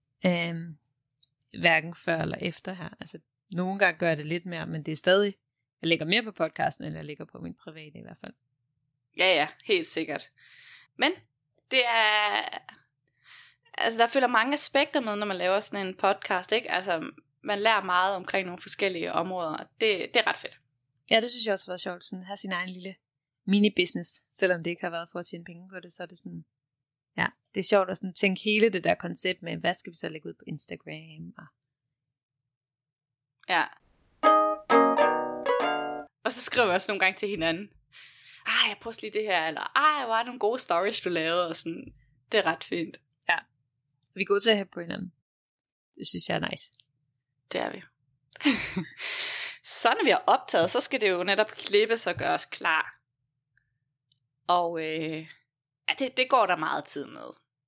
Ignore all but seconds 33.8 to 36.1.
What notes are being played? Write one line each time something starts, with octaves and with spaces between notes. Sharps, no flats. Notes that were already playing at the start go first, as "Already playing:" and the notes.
D#4 G#4 D#5
F#3 A#3 C#4 D#5
B2 D#3 D5 A#5
B4 C#5
B2 D3 F5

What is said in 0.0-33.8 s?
Øhm, hverken før eller efter her. Altså, nogle gange gør jeg det lidt mere, men det er stadig, jeg lægger mere på podcasten, end jeg lægger på min private i hvert fald. Ja, ja, helt sikkert. Men det er, altså der følger mange aspekter med, når man laver sådan en podcast, ikke? Altså, man lærer meget omkring nogle forskellige områder, og det, det er ret fedt. Ja, det synes jeg også har været sjovt, sådan at have sin egen lille mini-business, selvom det ikke har været for at tjene penge på det, så er det sådan, ja, det er sjovt at sådan tænke hele det der koncept med, hvad skal vi så lægge ud på Instagram? Og... Ja,